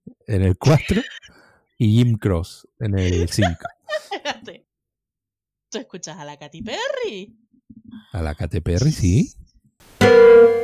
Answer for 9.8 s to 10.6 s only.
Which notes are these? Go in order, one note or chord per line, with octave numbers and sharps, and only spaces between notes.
A#3 B3